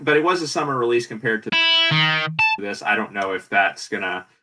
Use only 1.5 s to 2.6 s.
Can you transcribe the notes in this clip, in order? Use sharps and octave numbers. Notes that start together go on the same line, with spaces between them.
E4
D#3
A5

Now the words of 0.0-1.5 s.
but it was a summer release compared to